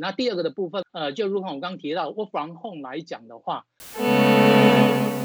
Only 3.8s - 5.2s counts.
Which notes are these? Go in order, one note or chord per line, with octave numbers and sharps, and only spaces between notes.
C#3 G#3 A3 B3 A4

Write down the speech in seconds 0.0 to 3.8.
那第二个的部分，呃，就如同我刚刚提到 work from home 来讲的话。